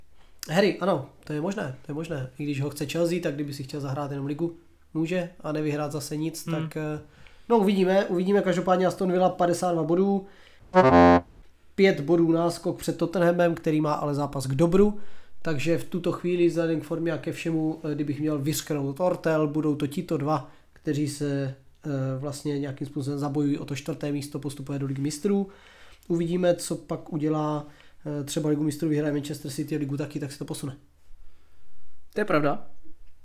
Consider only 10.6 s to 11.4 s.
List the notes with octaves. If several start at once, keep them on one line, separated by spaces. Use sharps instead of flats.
F#3
C3
F2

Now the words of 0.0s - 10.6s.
Harry, ano, to je možné, to je možné. I když ho chce Chelsea, tak kdyby si chtěl zahrát jenom ligu, může a nevyhrát zase nic, hmm. tak eh, no uvidíme, uvidíme, každopádně Aston Villa 52 bodů,